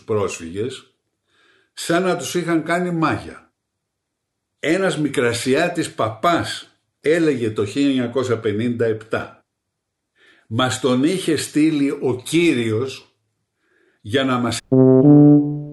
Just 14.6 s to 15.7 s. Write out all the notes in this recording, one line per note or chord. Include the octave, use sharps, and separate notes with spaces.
C3
D3